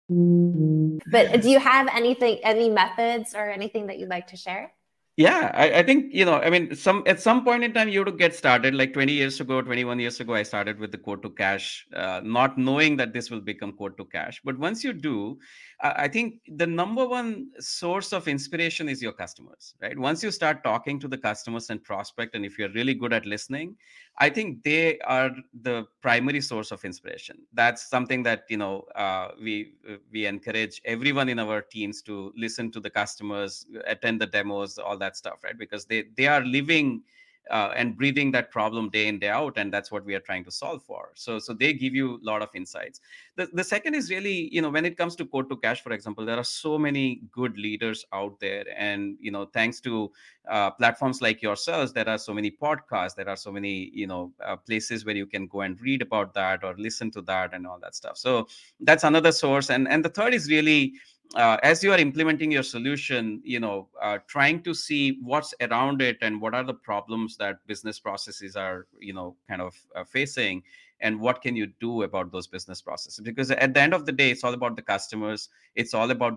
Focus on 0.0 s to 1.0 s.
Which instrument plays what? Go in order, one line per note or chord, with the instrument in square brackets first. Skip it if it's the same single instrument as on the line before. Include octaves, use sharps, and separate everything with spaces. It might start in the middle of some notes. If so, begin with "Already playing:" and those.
[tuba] F3
D#3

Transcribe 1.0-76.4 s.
But do you have anything any methods or anything that you'd like to share? Yeah I, I, think you know i mean some at some point in time you have to get started. Like 20 years ago 21 years ago i started with the quote to cash uh, not knowing that this will become quote to cash. But once you do I think the number one source of inspiration is your customers, right? Once you start talking to the customers and prospect, and if you're really good at listening, I think they are the primary source of inspiration. That's something that you know uh, we we encourage everyone in our teams to listen to the customers, attend the demos, all that stuff, right? Because they they are living uh, and breathing that problem day in day out and that's what we are trying to solve for. So so they give you a lot of insights. The, the second is really you know when it comes to quote to cash for example there are so many good leaders out there. And you know thanks to uh, platforms like yourselves there are so many podcasts there are so many you know uh, places where you can go and read about that or listen to that and all that stuff. So that's another source. And and the third is really uh, as you are implementing your solution you know uh, trying to see what's around it and what are the problems that business processes are you know kind of uh, facing and what can you do about those business processes? Because at the end of the day it's all about the customers it's all about